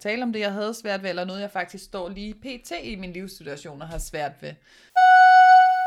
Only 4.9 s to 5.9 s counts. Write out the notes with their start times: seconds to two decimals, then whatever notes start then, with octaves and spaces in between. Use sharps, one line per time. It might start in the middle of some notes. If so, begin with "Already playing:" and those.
4.97 F#5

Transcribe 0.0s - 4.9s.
tale om det, jeg havde svært ved, eller noget, jeg faktisk står lige pt. i min livssituation og har svært ved.